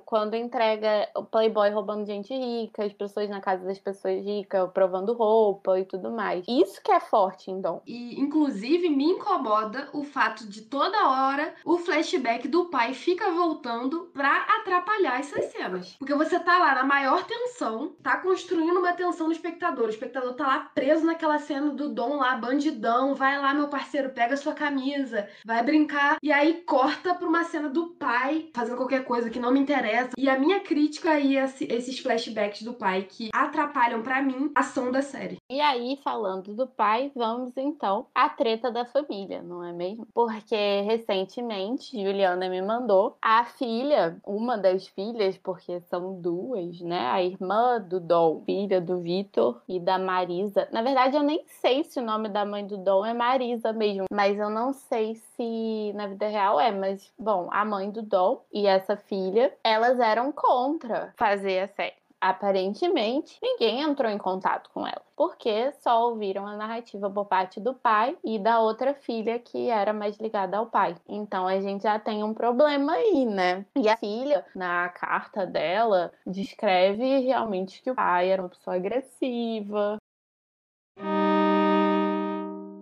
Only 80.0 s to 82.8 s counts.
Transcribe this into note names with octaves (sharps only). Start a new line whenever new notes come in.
G3 D#4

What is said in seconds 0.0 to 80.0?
Quando entrega o playboy roubando gente rica, as pessoas na casa das pessoas ricas, provando roupa e tudo mais. Isso que é forte em Dom. E, inclusive, me incomoda o fato de toda hora o flashback do pai fica voltando pra atrapalhar essas cenas. Porque você tá lá na maior tensão, tá construindo uma tensão no espectador. O espectador tá lá preso naquela cena do Dom lá, bandidão. Vai lá, meu parceiro, pega sua camisa, vai brincar. E aí corta pra uma cena do pai fazendo qualquer coisa que não me interessa. E a minha crítica aí é esse- esses flashbacks do pai que atrapalham pra mim a ação da série. E aí, falando do pai, vamos então à treta da família, não é mesmo? Porque recentemente, Juliana me mandou a filha, uma das filhas, porque são duas, né? A irmã do Dom, filha do Vitor e da Marisa. Na verdade, eu nem sei se o nome da mãe do Dom é Marisa mesmo, mas eu não sei se na vida real é. Mas, bom, a mãe do Dom e essa filha, elas eram contra fazer a série. Aparentemente, ninguém entrou em contato com ela, porque só ouviram a narrativa por parte do pai e da outra filha que era mais ligada ao pai. Então a gente já tem um problema aí, né? E a filha, na carta dela, descreve realmente que o pai era uma pessoa agressiva,